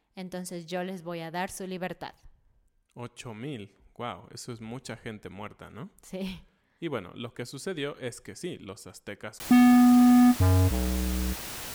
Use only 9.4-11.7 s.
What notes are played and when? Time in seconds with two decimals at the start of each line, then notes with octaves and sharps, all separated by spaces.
9.51 B3
10.40 F#2
10.71 B1